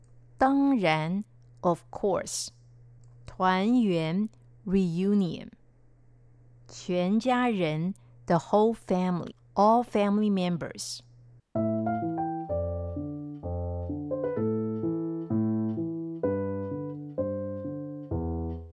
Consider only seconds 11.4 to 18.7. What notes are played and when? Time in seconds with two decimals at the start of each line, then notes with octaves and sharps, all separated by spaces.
11.55 A2 E5
11.86 F5
12.02 E3
12.18 G5
12.49 F2 D5
12.96 D3
13.43 F2
13.89 D3
14.11 C5
14.24 B4
14.36 A2 A4
14.83 E3
15.30 A2
15.77 E3
16.23 G2 B4
16.71 D3
17.18 G2 C5
17.64 D3
18.11 E2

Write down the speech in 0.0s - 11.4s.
当然，of course，团圆 reunion，全家人 the whole family, all family members